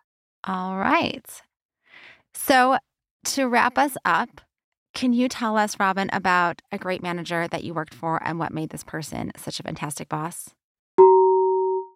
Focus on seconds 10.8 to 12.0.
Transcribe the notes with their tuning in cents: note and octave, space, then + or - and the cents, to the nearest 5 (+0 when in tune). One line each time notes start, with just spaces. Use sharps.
F#4 +40 A#5 +0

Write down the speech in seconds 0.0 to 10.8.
All right. So, to wrap us up, can you tell us, Robin, about a great manager that you worked for and what made this person such a fantastic boss?